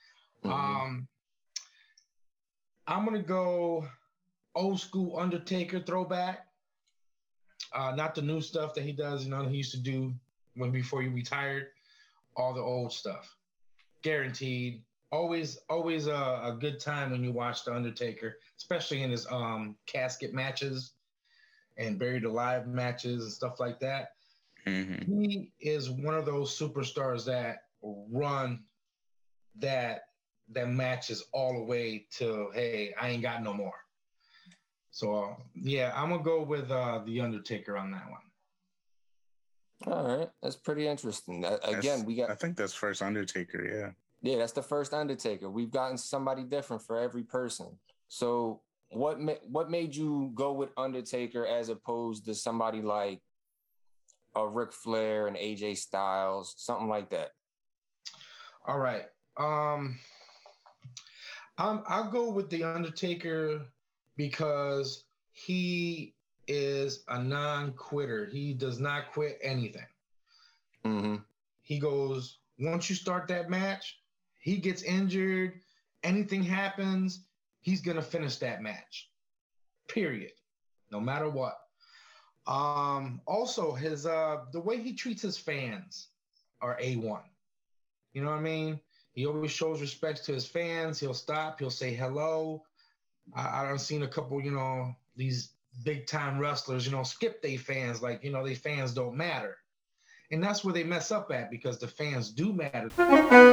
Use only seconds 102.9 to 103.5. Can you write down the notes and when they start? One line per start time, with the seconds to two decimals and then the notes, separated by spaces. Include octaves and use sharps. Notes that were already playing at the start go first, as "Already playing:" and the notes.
102.98 F4
103.10 C#4
103.15 D#4
103.31 B3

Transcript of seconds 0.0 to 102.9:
Mhm. Um, I'm going to go old school Undertaker throwback. Uh, not the new stuff that he does, you know, he used to do when before he retired, all the old stuff. Guaranteed always always a, a good time when you watch the Undertaker, especially in his um casket matches and buried alive matches and stuff like that. Mm-hmm. He is one of those superstars that run that that matches all the way to hey, I ain't got no more. So uh, yeah, I'm gonna go with uh the Undertaker on that one. All right, that's pretty interesting. Uh, Again, we got. I think that's first Undertaker. Yeah. yeah, that's the first Undertaker. We've gotten somebody different for every person. So what ma- what made you go with Undertaker as opposed to somebody like a Ric Flair and AJ Styles, something like that? All right. Um I'm, I'll go with the Undertaker because he is a non-quitter. He does not quit anything. Mm-hmm. He goes once you start that match, he gets injured, anything happens, he's gonna finish that match. Period. No matter what. Um, also his uh the way he treats his fans are A1. You know what I mean? He always shows respect to his fans. He'll stop, he'll say hello. I, I've seen a couple, you know, these big time wrestlers, you know, skip they fans like, you know, they fans don't matter. And that's where they mess up at because the fans do matter.